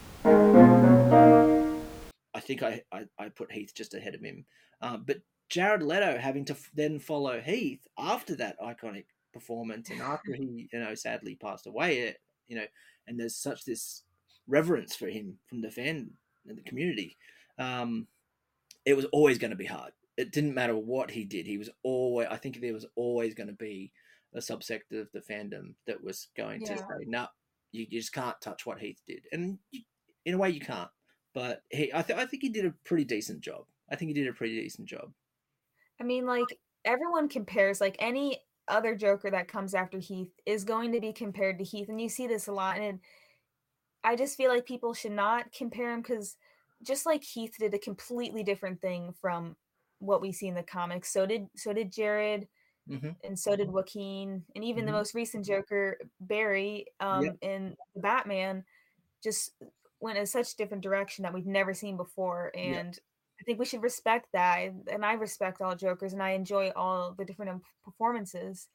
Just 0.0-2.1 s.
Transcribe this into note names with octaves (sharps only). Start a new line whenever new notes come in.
D#3 G#3
B2 F3
B2 F#3
A#3 D#4